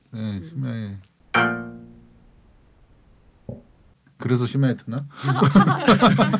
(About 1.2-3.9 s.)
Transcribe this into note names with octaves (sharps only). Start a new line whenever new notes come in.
A#2 F3 A3 A#3 F#5 G5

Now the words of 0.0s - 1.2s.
네, 심야에.